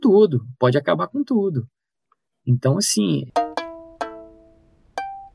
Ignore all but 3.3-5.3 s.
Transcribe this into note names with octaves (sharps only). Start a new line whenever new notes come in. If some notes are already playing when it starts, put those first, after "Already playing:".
D#4 A#4 F5
E4
A3 E4
G5